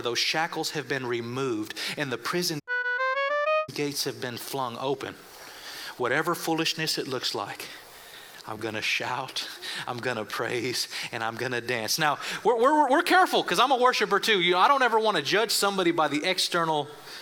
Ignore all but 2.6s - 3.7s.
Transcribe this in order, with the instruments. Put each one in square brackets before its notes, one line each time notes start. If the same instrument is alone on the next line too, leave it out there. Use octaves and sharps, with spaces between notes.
[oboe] B4
B4
C5
C#5
D5
D#5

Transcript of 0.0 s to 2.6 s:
those shackles have been removed and the prison